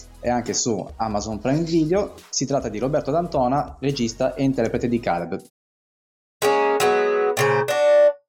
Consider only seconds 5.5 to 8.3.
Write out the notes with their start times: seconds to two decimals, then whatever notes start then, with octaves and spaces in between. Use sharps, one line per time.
6.42 G#3 A#3 C#4
6.80 F#3 G#3 B3
7.37 A#2 C#3 C5
7.68 D4 F#4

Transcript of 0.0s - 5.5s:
e anche su Amazon Prime Video. Si tratta di Roberto D'Antona, regista e interprete di Caleb.